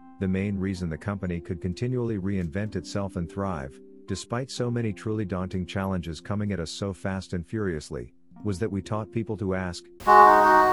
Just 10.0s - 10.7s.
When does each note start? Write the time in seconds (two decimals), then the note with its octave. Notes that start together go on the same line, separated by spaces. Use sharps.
10.07 G#3 F#4
10.25 D#4
10.44 F#4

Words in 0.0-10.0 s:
the main reason the company could continually reinvent itself and thrive, despite so many truly daunting challenges coming at us so fast and furiously, was that we taught people to ask,